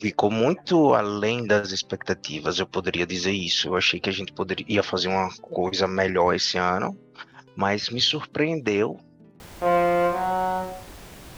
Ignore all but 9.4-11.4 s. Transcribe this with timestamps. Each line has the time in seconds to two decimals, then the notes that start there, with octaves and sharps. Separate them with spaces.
9.62 F3
10.13 F#3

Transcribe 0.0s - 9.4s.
Ficou muito além das expectativas, eu poderia dizer isso. Eu achei que a gente poderia ia fazer uma coisa melhor esse ano, mas me surpreendeu